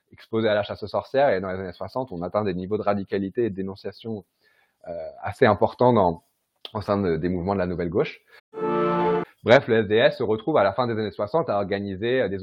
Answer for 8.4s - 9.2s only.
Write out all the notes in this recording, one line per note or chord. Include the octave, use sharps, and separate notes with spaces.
D3 F3 A#3 D4 A4